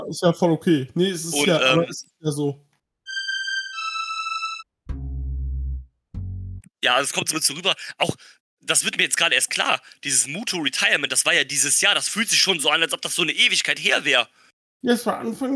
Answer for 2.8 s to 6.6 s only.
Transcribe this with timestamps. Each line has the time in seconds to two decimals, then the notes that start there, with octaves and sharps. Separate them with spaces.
3.05 G6
3.72 E6
4.89 C2 C#3
6.14 F#1